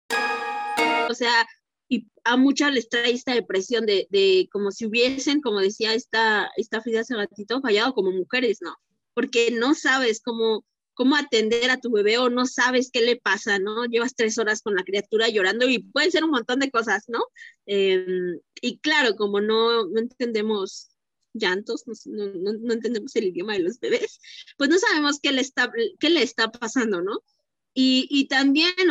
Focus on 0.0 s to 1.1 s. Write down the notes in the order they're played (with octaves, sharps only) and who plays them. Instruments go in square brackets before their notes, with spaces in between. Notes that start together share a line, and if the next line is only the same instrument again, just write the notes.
[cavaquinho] A#4 G#5 D#6
D#4 A#4 F5 A#5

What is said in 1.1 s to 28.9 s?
o sea, y a muchas les trae esta depresión de, de como si hubiesen, como decía esta, esta Frida hace ratito, fallado como mujeres, ¿no? Porque no sabes cómo, cómo atender a tu bebé o no sabes qué le pasa, ¿no? Llevas tres horas con la criatura llorando y pueden ser un montón de cosas, ¿no? Eh, y claro, como no, no entendemos llantos, no, no, no, entendemos el idioma de los bebés, pues no sabemos qué le está, qué le está pasando, ¿no? Y, y, también,